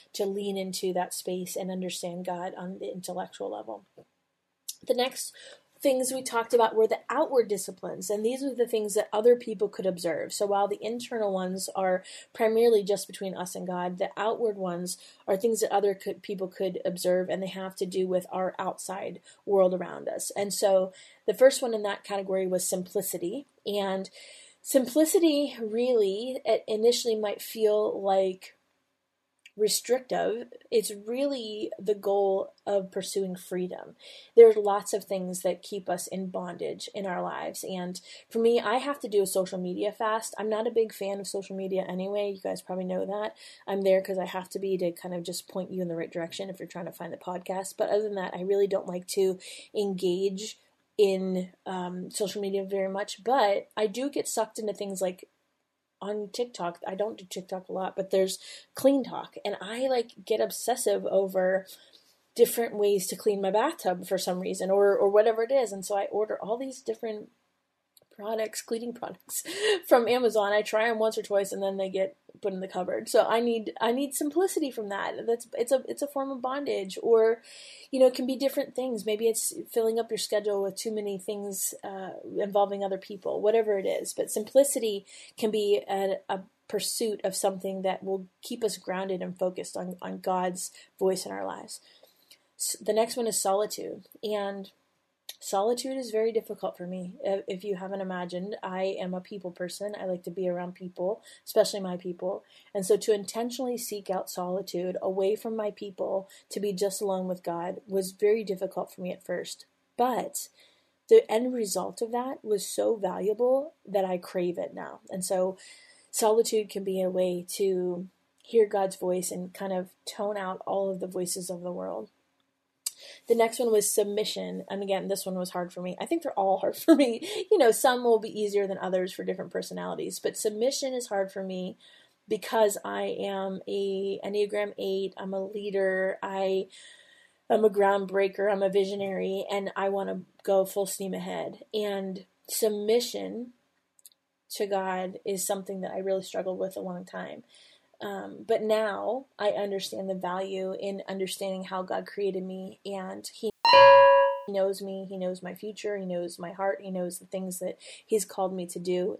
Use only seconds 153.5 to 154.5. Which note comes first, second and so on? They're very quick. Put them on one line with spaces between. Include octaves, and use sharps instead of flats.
A#5 B5 C#5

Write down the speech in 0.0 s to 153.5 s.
to lean into that space and understand God on the intellectual level. The next things we talked about were the outward disciplines, and these are the things that other people could observe. So while the internal ones are primarily just between us and God, the outward ones are things that other could, people could observe, and they have to do with our outside world around us. And so the first one in that category was simplicity, and simplicity really initially might feel like restrictive, it's really the goal of pursuing freedom. There's lots of things that keep us in bondage in our lives. And for me, I have to do a social media fast. I'm not a big fan of social media anyway. You guys probably know that. I'm there because I have to be to kind of just point you in the right direction if you're trying to find the podcast. But other than that, I really don't like to engage in um, social media very much. But I do get sucked into things like on TikTok. I don't do TikTok a lot, but there's clean talk, and I like get obsessive over different ways to clean my bathtub for some reason, or or whatever it is, and so I order all these different products, cleaning products from Amazon. I try them once or twice, and then they get put in the cupboard. So I need I need simplicity from that. That's it's a it's a form of bondage, or you know, it can be different things. Maybe it's filling up your schedule with too many things uh, involving other people, whatever it is. But simplicity can be a, a pursuit of something that will keep us grounded and focused on on God's voice in our lives. So the next one is solitude, and solitude is very difficult for me. Uh, if you haven't imagined, I am a people person. I like to be around people, especially my people. And so to intentionally seek out solitude away from my people to be just alone with God was very difficult for me at first. But the end result of that was so valuable that I crave it now. And so solitude can be a way to hear God's voice and kind of tone out all of the voices of the world. The next one was submission. And again, this one was hard for me. I think they're all hard for me. You know, some will be easier than others for different personalities, but submission is hard for me because I am a Enneagram 8, I'm a leader, I I'm a groundbreaker, I'm a visionary, and I want to go full steam ahead. And submission to God is something that I really struggled with a long time. Um, but now I understand the value in understanding how God created me, and He